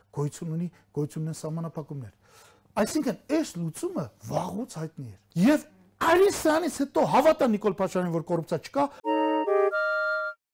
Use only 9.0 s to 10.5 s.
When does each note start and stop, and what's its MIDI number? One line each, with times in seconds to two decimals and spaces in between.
9.05 9.45 63
9.05 9.45 69
9.05 9.45 73
9.05 9.45 82
9.45 9.67 67
9.45 9.67 68
9.45 9.67 75
9.71 10.28 75
9.71 10.28 86
9.71 10.28 89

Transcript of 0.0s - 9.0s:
գոյություն ունի, գոյություն ունեն սահմանափակումներ։ Այսինքն այս լուծումը վաղուց հայտնի էր։ Եվ Արիսյանից հետո հավատա Նիկոլ Փաշյանին, որ կոռուպցիա չկա,